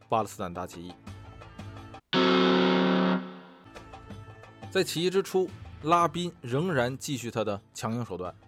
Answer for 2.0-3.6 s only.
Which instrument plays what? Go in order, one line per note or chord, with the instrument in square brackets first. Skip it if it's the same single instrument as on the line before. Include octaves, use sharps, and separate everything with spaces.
[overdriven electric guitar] F#3 C4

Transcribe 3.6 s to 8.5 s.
在起义之初，拉宾仍然继续他的强硬手段。